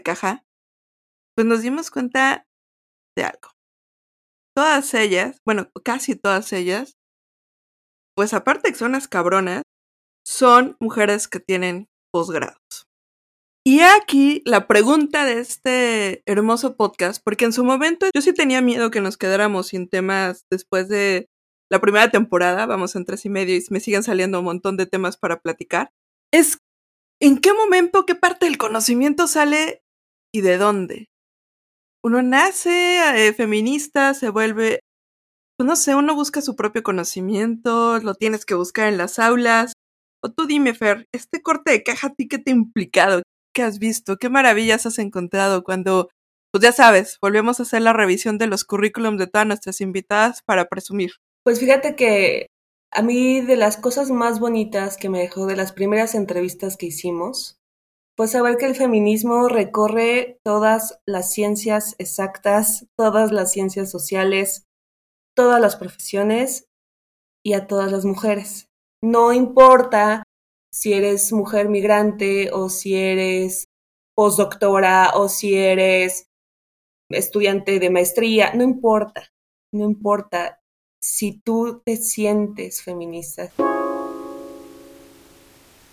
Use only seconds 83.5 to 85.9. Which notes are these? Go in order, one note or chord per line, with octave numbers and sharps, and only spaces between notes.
C#4 E4 F4 G#4 C5 C#5